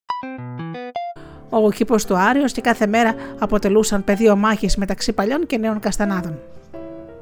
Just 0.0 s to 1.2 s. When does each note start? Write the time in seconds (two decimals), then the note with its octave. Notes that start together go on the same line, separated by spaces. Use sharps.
0.10 B5
0.23 C4
0.38 B2
0.59 E3
0.74 B3
0.96 F5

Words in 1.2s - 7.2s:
ο κήπο του Άριος και κάθε μέρα αποτελούσαν πεδίο μάχης μεταξύ παλιών και νέων καστανάδων.